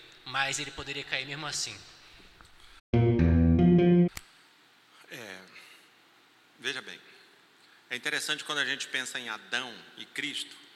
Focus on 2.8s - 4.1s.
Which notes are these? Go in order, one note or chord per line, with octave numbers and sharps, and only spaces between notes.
A#2
E2
F3
F3